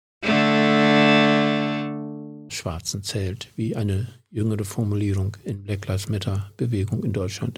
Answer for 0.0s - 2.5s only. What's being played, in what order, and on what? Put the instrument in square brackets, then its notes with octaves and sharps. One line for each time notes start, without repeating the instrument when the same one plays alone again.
[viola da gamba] D3 A3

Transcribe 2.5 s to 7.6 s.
Schwarzen zählt, wie eine jüngere Formulierung in Black Lives Matter Bewegung in Deutschland